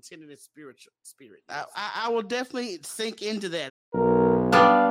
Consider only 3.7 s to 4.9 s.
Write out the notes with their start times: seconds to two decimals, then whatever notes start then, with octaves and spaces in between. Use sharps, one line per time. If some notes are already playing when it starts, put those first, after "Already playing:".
3.94 B1 A#4
4.52 G3 B3 D4 F5